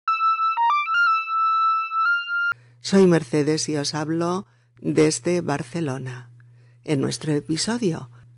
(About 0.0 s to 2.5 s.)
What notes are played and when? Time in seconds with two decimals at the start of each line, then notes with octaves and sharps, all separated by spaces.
0.08 E6
0.57 A#5
0.70 D6
0.86 E6
0.94 F6
1.07 E6
2.05 F6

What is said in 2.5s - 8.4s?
Soy Mercedes y os hablo desde Barcelona. En nuestro episodio